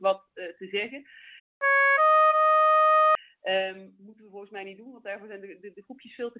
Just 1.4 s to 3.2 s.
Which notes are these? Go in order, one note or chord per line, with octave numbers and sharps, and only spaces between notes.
C#5
D#5
D#5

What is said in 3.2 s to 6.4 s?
Um, moeten we volgens mij niet doen, want daarvoor zijn de, de, groepjes veel te